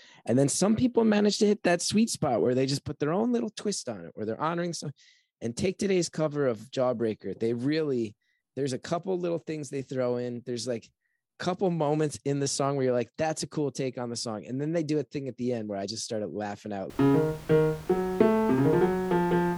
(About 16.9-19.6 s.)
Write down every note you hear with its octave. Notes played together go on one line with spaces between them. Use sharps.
C#3
D#3
D#3
F#3
A3
C3
C#3
D#3
F3
F#3
F3
F3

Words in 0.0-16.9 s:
And then some people manage to hit that sweet spot where they just put their own little twist on it, where they're honoring some. And take today's cover of Jawbreaker. They really, there's a couple little things they throw in. There's like couple moments in the song where you're like, that's a cool take on the song. And then they do a thing at the end where I just started laughing out